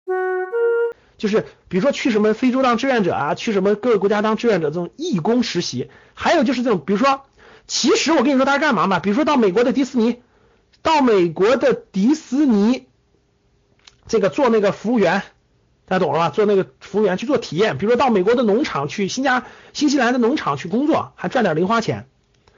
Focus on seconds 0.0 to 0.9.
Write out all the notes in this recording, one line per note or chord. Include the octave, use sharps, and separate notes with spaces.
F#4
A#4